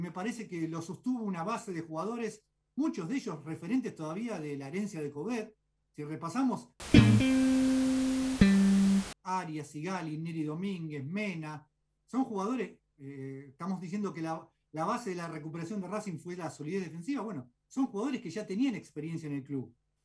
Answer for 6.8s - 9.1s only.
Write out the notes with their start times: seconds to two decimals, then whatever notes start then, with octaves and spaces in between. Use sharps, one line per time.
6.94 A2 G#3 A#3 D4
7.20 C4
8.41 G3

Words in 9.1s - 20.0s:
Arias, Sigali, Neri Domínguez, Mena, son jugadores, eh, estamos diciendo que la, la base de la recuperación de Racing fue la solidez defensiva, bueno, son jugadores que ya tenían experiencia en el club.